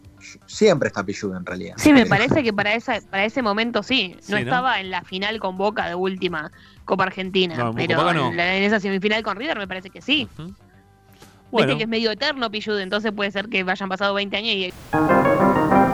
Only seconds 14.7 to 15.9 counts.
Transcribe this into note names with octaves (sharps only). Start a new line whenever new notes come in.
D#3 G#5
G3 C4 F4 C5
D#3 C#5
G3 C4 F4
D#3 A#5
G3 C4 F4 G5